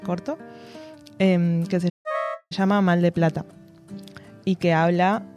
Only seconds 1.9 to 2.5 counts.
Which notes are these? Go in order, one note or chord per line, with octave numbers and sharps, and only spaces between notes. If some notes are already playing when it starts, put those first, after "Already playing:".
C#5 D#5 E5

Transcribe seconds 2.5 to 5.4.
llama Mal de Plata y que habla